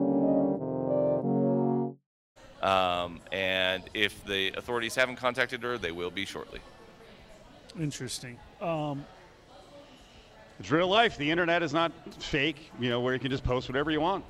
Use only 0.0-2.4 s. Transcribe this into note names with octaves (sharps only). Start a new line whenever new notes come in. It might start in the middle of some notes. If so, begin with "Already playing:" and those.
Already playing: D#2 D3 G3 A#3 C#4
D#5
F2 C3 D#3
D5
C#3 F#3 A#3